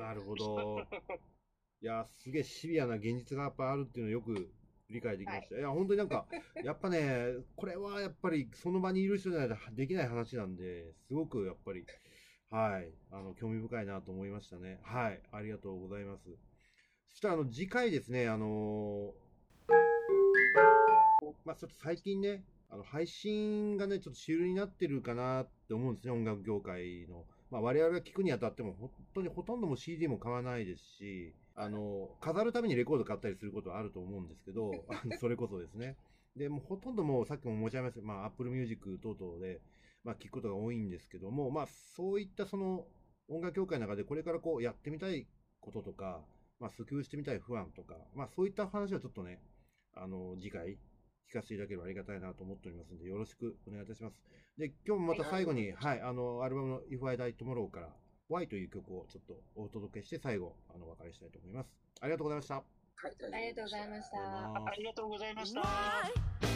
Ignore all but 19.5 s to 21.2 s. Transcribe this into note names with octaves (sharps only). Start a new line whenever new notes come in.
A#4 G#5 G#6
G4
G#6 A6 B6 C7
G#4 A4 C#5 A5 F6 G6
A5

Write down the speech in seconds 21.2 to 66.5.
まあ、ちょっと最近ね、あの、配信がね、ちょっと主流になってるかなって思うんですね、音楽業界の。まあ、我々が聞くにあたっても、本当にほとんども CD も買わないですし、あの、飾るためにレコード買ったりすることはあると思うんですけど、それこそですね。で、もうほとんどもうさっきも申し上げましたまあ、Apple Music 等々で、まあ、聞くことが多いんですけども、まあ、そういったその音楽業界の中でこれからこうやってみたいこととか、まあ、訴求してみたい不安とか、まあ、そういった話をちょっとね、あの、次回、聞かせていただければありがたいなと思っておりますので、よろしくお願いいたします。で、今日もまた最後に、はい、あの、アルバムの If I Die Tomorrow から Y という曲をちょっとお届けして、最後、あの、お別れしたいと思います。ありがとうございました。はい、ありがとうございましありがとうございた。ますありがとうございました。